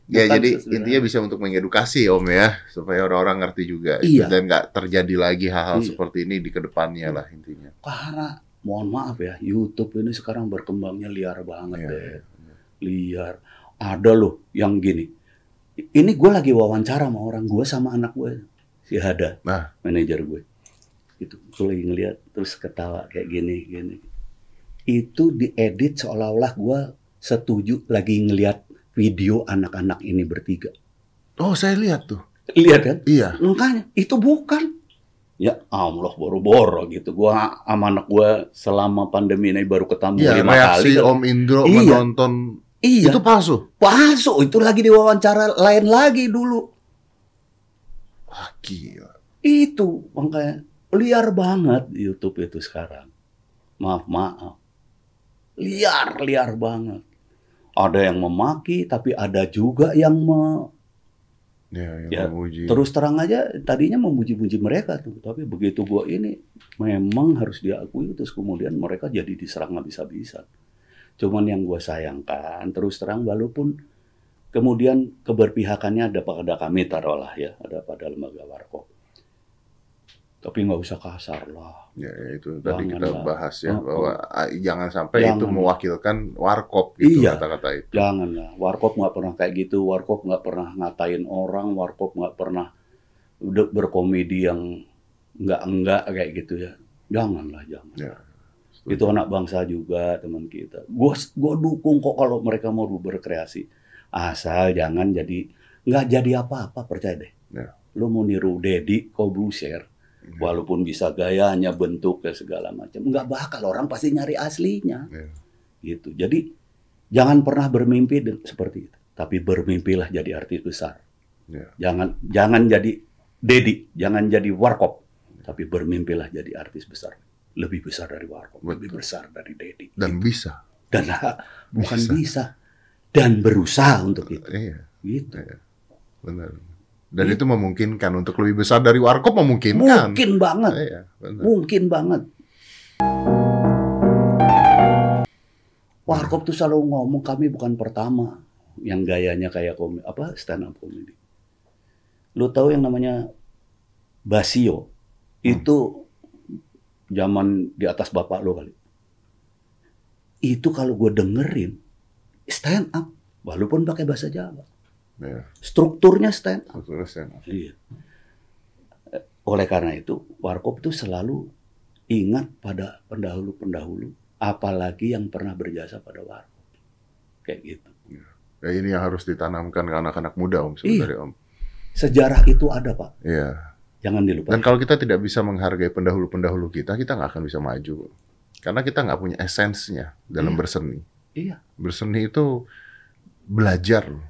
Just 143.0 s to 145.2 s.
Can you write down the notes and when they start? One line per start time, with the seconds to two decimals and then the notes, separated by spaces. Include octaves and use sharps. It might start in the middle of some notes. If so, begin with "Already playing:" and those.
Already playing: C2 G#5
143.26 B2 G3 A#3
143.64 C2
144.02 B2 G3 A#3
144.40 C2 G5
144.49 A5
144.57 G#5
144.64 G5
144.71 F#5
144.78 B2 G3 A#3 F5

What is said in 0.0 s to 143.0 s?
Ya bukan jadi intinya bisa untuk mengedukasi Om ya supaya orang-orang ngerti juga Iya. dan nggak terjadi lagi hal-hal Iya. seperti ini di ke depannya lah intinya. karena mohon maaf ya YouTube ini sekarang berkembangnya liar banget Iya, deh liar ada loh yang gini ini gue lagi wawancara sama orang gue sama anak gue si Hada Nah. manajer gue itu gue lagi ngeliat terus ketawa kayak gini gini itu diedit seolah-olah gue setuju lagi ngeliat video anak-anak ini bertiga Oh saya lihat tuh. lihat kan Iya. Makanya itu bukan. Ya Allah boro-boro gitu. Gua sama anak gua selama pandemi ini baru ketemu Iya lima reaksi kali. Om Indro Iya. menonton Iya. itu palsu. palsu. Itu lagi diwawancara lain lagi dulu. Wah gila. Itu makanya liar banget YouTube itu sekarang. Maaf maaf. Liar liar banget. Ada yang memaki, tapi ada juga yang me- Ya, yang Ya, memuji. terus terang aja tadinya memuji-muji mereka tuh tapi begitu gua ini memang harus diakui terus kemudian mereka jadi diserang habis-habisan cuman yang gua sayangkan terus terang walaupun kemudian keberpihakannya ada pada kami taruhlah ya ada pada lembaga warkop Tapi nggak usah kasar lah. Ya, ya, itu tadi Jangan kita lah. bahas ya Oh, bahwa ah, jangan sampai itu Jangan. mewakilkan warkop gitu Iya. kata-kata itu. Jangan lah. Warkop nggak pernah kayak gitu. Warkop nggak pernah ngatain orang. Warkop nggak pernah udah berkomedi yang enggak-enggak kayak gitu ya. Janganlah, jangan. Ya. itu anak bangsa juga teman kita. Gua gua dukung kok kalau mereka mau berkreasi. Asal jangan jadi nggak jadi apa-apa percaya deh. Ya. Lu mau niru Dedi Kobusier, Ya. Walaupun bisa gayanya, bentuknya segala macam, nggak bakal orang pasti nyari aslinya. Ya. Gitu. Jadi jangan pernah bermimpi seperti itu, tapi bermimpilah jadi artis besar. Ya. Jangan jangan jadi Dedi, jangan jadi Warkop, tapi bermimpilah jadi artis besar. Lebih besar dari Warkop, lebih Betul. besar dari Dedi. Dan bisa. dan bukan Bisa. bisa. dan berusaha untuk itu Iya, gitu benar. Dan itu memungkinkan untuk lebih besar dari warkop memungkinkan. mungkin banget. Iya, benar. mungkin banget.